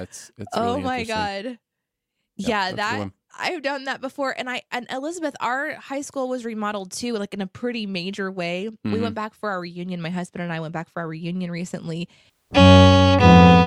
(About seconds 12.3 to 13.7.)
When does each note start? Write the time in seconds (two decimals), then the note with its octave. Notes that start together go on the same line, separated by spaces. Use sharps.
12.55 F#2 C#4
13.20 F2 G#2 B3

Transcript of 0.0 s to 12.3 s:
it's, it's oh really my god. Yep, yeah, that. I've done that before and I and Elizabeth our high school was remodeled too like in a pretty major way. We Mhm. went back for our reunion. My husband and I went back for our reunion recently